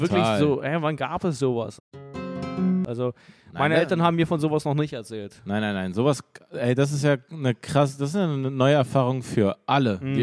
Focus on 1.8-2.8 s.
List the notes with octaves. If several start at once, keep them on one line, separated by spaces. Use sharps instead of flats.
C#3
F#3 C4 C5
C#3
C4 C5
F#3